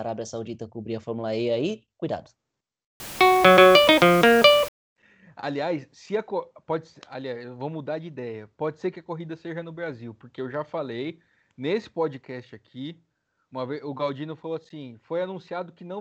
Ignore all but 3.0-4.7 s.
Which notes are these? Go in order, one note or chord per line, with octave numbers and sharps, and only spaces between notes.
F#4
F#3
F#3
D5
D#4
F3
A#3
D5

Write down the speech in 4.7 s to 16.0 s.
Aliás, se a pode aliás, eu vou mudar de ideia. Pode ser que a corrida seja no Brasil, porque eu já falei nesse podcast aqui, uma vez o Galdino falou assim: "Foi anunciado que não